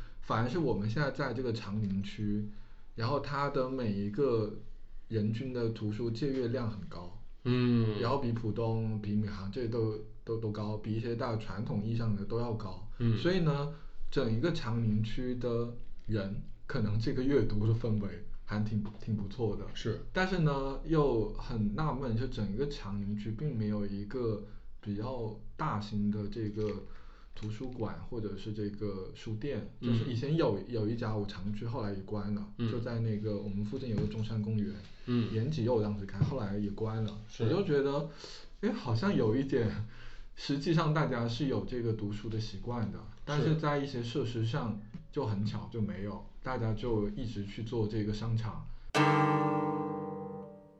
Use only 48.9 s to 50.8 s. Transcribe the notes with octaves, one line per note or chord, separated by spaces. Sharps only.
G2 D3 D#3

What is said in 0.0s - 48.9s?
反而是我们现在在这个长宁区，然后它的每一个人均的图书借阅量很高，嗯，然后比浦东、比闵行这些都都都高，比一些大传统意义上的都要高。嗯所以呢，整一个长宁区的人，可能这个阅读的氛围还挺挺不错的。是但是呢，又很纳闷，就整个长宁区并没有一个比较大型的这个图书馆或者是这个书店，嗯就是以前有有一家我常去，后来也关了，嗯就在那个我们附近有个中山公园，嗯延吉又当时开，后来也关了，是我就觉得，哎，好像有一点，实际上大家是有这个读书的习惯的，但是是在一些设施上就很巧就没有，大家就一直去做这个商场，